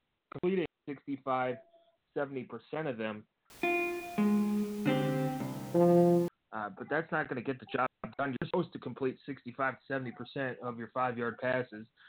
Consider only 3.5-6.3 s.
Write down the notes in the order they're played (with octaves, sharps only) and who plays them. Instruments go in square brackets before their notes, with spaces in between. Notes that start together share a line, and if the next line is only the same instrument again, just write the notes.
[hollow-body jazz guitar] F4
G#3
D3 C4 G4
C2
[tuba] F3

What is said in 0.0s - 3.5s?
completing 65, 70 percent of them,